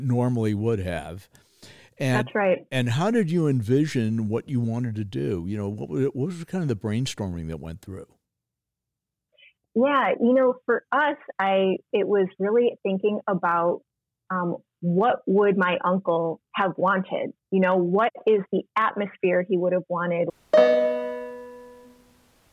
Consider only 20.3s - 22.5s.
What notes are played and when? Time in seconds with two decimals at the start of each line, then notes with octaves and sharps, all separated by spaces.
20.53 B3 D#5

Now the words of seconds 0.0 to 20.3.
normally would have. And That's right. and how did you envision what you wanted to do? You know, what was, what was kind of the brainstorming that went through? Yeah, you know, for us, I it was really thinking about um, what would my uncle have wanted. You know, what is the atmosphere he would have wanted?